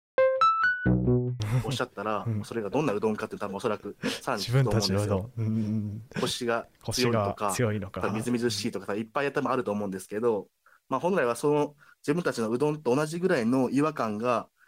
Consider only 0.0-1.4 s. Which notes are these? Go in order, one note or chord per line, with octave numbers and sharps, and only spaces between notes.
C5
E6
F#6
B1
B2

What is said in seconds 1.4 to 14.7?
おっしゃったら、うん、それがどんなうどんかって多分おそらくさらに聞くと思うんですよ。うん、腰が強いとか、強いのか。みずみずしいとかいっぱい多分あると思うんですけど、まあ本来はその自分たちのうどんと同じぐらいの違和感が、